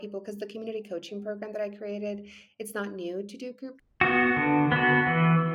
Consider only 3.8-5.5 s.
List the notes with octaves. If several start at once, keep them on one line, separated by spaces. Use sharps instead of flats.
B3 F#4
D3
B3 F#4
E3